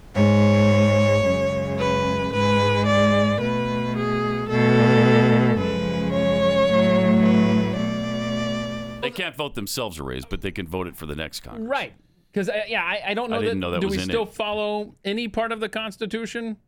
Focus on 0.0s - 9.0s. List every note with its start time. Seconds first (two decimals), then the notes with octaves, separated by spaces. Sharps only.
0.15 G#2 G#3 C#5
1.24 F#2 C#3 G#3
1.79 B4
2.33 G#2 G#3 B4
2.86 D5
3.41 B2 A3 B4
3.96 G#4
4.50 B2 A3 A4
5.58 F#2 C#3 F3 G#3 B4
6.13 C#5
6.68 A2 F#3 A3
7.21 B4
7.75 B2 A3 D5